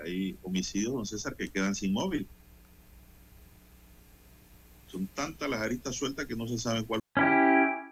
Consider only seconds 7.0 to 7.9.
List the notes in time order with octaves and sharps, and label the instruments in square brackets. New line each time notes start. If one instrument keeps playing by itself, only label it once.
[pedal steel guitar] C#4 E4 G4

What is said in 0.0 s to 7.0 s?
hay homicidios, don César, que quedan sin móvil. Son tantas las aristas sueltas que no se sabe cuál